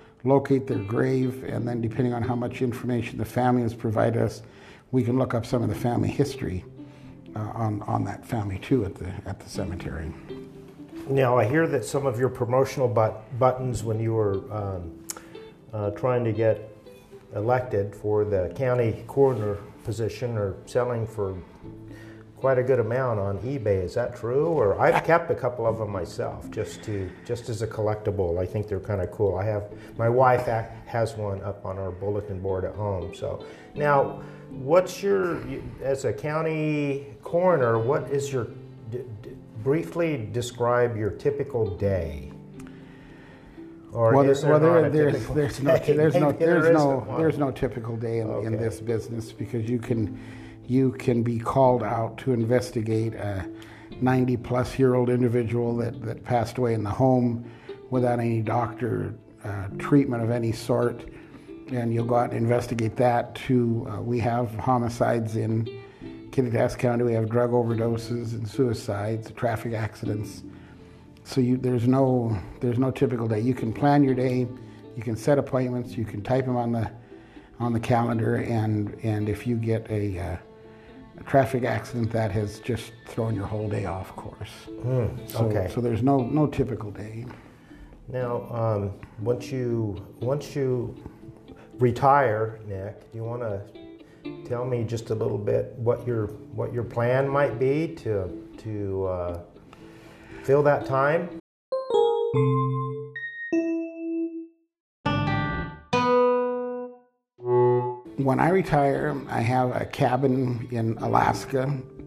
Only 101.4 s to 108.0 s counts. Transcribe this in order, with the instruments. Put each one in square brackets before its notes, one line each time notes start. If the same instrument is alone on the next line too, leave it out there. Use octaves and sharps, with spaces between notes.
[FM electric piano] C5
G#4 A#4
C3 A4 C6
A#6
E4
[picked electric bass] A1 G#2 D3 [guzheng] D4
[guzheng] G4
[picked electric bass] D1 A1
[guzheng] B3
[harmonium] B2